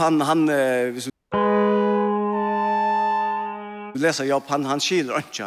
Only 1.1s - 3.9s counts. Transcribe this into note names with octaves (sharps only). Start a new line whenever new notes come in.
G#3 B4
A5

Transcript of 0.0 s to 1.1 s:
han, han, eh, hvis